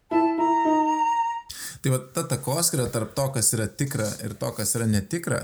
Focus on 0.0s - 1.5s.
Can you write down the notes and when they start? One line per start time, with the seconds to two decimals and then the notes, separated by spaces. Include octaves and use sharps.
0.11 E4 A5
0.38 E4 A#5
0.65 D#4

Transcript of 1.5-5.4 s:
Tai va ta takoskira tarp to, kas yra tikra ir to, kas yra netikra,